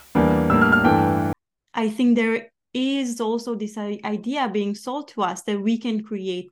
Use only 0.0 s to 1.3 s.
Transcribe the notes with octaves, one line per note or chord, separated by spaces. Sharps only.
E2 E3 G3 A#3 D4
A2 G3 A#3 D4 E6
F6
F6
G2 E3 A3 D4 G5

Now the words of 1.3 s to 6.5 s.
I think there is also this idea being sold to us that we can create